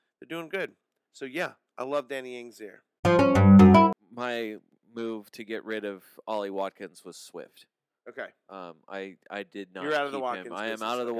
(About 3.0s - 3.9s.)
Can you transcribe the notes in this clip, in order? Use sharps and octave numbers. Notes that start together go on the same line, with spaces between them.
F3
C#4
G2
F#2
E4